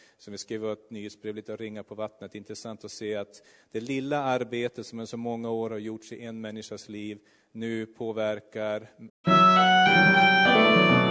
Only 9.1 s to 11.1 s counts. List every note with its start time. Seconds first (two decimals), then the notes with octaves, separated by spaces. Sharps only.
9.26 F#3 E5
9.56 F#5
9.85 G3 G5
9.95 F#3
10.06 G3
10.16 G5
10.45 B3 D5
10.55 A3
10.65 A3
10.75 F#3
10.89 B2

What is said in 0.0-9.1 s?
som vi skrev i ett nyhetsbrev, lite ringa på vattnet, intressant att se att det lilla arbete som i så många år har gjorts i en människas liv nu påverkar